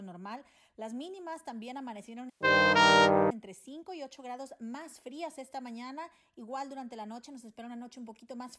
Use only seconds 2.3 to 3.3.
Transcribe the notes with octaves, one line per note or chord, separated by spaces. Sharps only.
G2 D#3 G3 C5
A#4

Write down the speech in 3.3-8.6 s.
entre 5 y 8 grados más frías esta mañana. Igual durante la noche nos espera una noche un poquito más